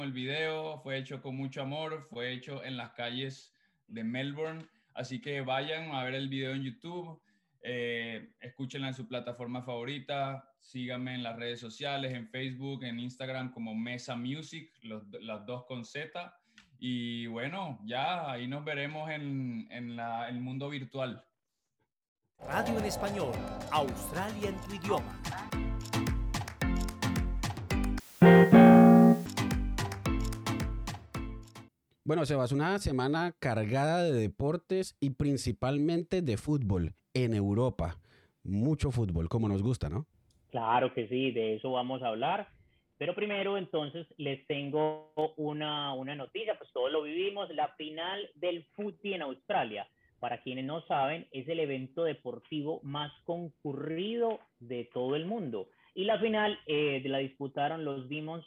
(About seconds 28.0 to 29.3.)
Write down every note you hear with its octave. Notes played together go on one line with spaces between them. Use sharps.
F3 G4 A4 A#4 C5
F3 A#3 G#4 C#5 F5 G5